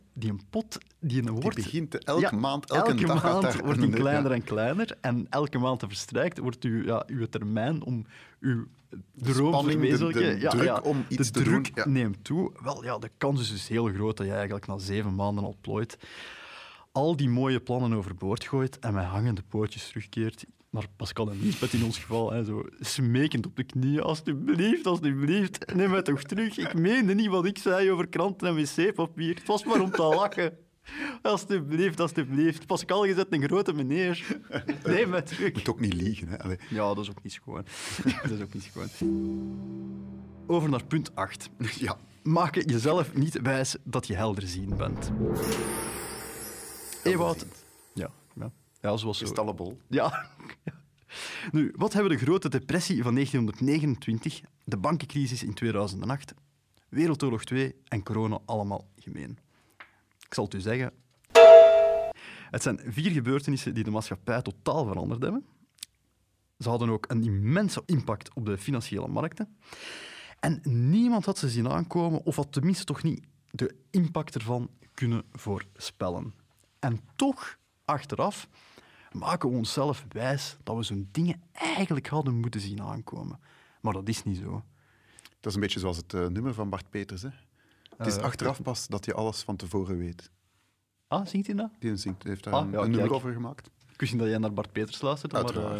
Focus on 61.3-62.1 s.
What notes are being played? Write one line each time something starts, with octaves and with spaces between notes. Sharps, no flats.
G#4 A#4 E5 F5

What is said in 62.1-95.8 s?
Het zijn vier gebeurtenissen die de maatschappij totaal veranderd hebben. Ze hadden ook een immense impact op de financiële markten. En niemand had ze zien aankomen, of had tenminste toch niet de impact ervan kunnen voorspellen. En toch, achteraf, maken we onszelf wijs dat we zo'n dingen eigenlijk hadden moeten zien aankomen. Maar dat is niet zo. Dat is een beetje zoals het eh, nummer van Bart Peters. Hè. Het is Eh, achteraf pas dat je alles van tevoren weet. Ah, zingt hij dat? Die zingt, heeft daar Ah, een, ja, een nummer over gemaakt. Ik wist niet dat jij naar Bart Peters luistert, maar Uiteraard.